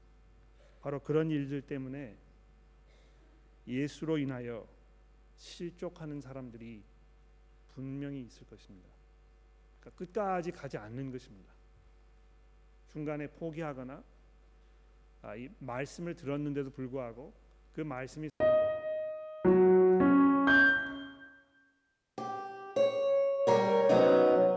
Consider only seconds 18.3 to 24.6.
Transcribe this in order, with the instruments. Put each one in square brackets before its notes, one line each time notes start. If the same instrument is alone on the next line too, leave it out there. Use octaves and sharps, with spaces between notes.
[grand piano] D#5
F#3
C#4
G6
[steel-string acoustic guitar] G4
C#5
G3 A#4 C#5
C3 F#3 B3 C#4 D#4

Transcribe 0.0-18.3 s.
바로 그런 일들 때문에 예수로 인하여 실족하는 사람들이 분명히 있을 것입니다. 그러니까 끝까지 가지 않는 것입니다. 중간에 포기하거나 아, 이 말씀을 들었는데도 불구하고 그 말씀이